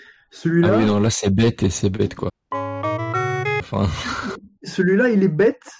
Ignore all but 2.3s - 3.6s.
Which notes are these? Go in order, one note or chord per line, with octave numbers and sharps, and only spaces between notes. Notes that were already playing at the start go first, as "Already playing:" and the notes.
G#2 C#4
A#2 D#4
E4
C#3 F#4
G#4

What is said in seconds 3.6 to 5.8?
Enfin, celui-là, il est bête,